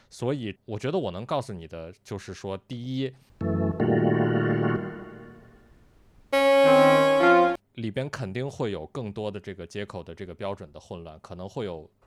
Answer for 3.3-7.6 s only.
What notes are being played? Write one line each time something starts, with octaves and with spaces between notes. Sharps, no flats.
F#2 E3 A3
A#2 D#3 G3 A3 F4 F#4
C#4
D#3 C4
F3 C4 F4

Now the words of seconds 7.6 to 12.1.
里边肯定会有更多的这个接口的这个标准的混乱，可能会有。